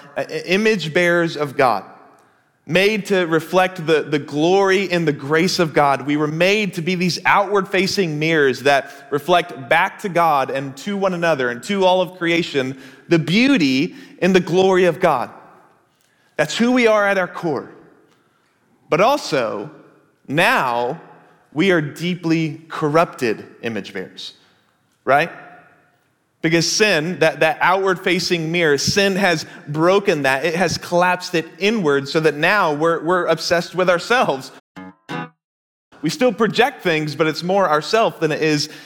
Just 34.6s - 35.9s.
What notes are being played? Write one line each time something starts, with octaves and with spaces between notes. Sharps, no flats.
F#2
C#3 E3 G3 B3